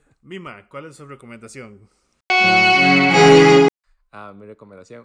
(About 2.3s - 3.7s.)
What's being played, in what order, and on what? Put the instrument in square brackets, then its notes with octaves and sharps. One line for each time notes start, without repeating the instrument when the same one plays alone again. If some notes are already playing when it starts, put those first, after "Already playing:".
Already playing: [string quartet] F#4
A2 F#3
C#3 F#3
C#3 E3 G#3 G#4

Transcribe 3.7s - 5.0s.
Ah, mi recomendación.